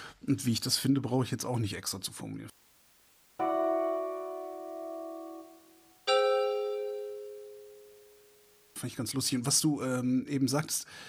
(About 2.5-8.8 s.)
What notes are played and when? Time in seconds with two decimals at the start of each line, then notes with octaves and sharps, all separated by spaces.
3.39 E4 F#4 D5 F#5
6.07 G#4 C5 G5 E6 F7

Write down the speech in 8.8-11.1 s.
Fand ich ganz lustig. Und was du ähm, eben sagst,